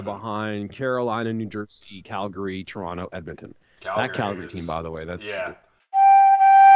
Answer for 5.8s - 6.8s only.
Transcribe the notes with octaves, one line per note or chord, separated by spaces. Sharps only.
G5
G5